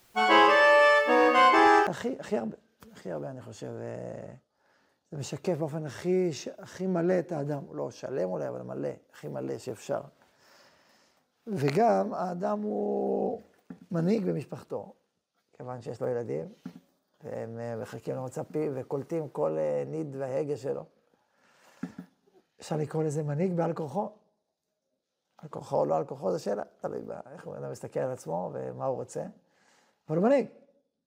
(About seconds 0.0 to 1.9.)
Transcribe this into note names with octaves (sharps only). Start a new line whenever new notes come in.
A3 F#5 C#6
E4 G#4 C5 C#5 B5
A4 D5 A5
B3 D#4 C#5
C5 F#5 C6
E4 G4 G#4 A5